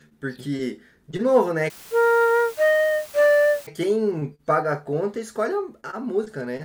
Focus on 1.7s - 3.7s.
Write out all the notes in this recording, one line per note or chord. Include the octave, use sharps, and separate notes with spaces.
A#4
D#5
D5